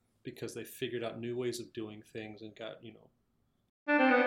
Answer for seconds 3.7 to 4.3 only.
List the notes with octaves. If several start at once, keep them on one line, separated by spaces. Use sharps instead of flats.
D4
C4
B3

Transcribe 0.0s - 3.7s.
because they figured out new ways of doing things and got, you know,